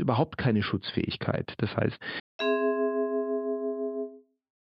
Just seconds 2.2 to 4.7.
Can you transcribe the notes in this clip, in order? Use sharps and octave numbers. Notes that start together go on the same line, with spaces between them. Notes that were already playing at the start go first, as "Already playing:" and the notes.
C4 G#4 E5